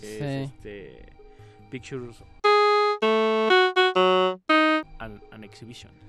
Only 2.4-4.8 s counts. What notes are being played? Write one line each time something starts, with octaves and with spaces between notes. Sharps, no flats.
G#4
A3
F#4
F#4
F#3
D#4